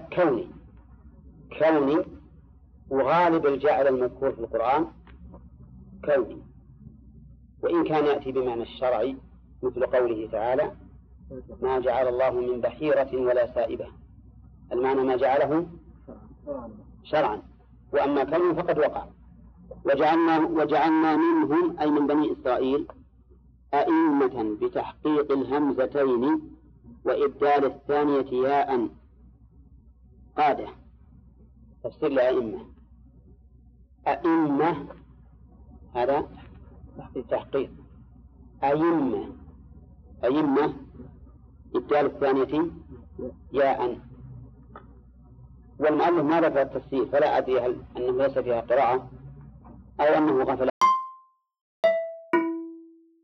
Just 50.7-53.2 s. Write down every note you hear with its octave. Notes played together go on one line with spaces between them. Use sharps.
C6
E5
E4